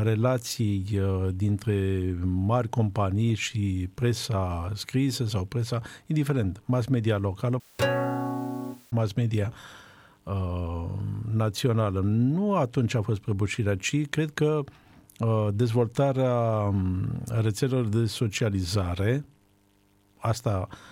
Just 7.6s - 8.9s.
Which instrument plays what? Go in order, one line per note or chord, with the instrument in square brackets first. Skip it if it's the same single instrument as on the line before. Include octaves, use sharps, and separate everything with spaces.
[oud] B2 C#4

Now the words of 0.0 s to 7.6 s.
relației uh, dintre mari companii și presa scrisă sau presa, indiferent, mass media locală,